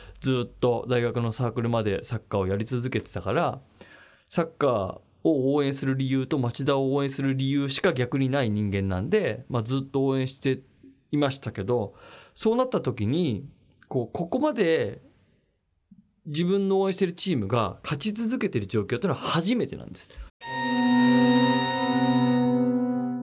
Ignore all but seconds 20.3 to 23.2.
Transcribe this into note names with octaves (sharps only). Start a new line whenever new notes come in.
C3 B3 A#5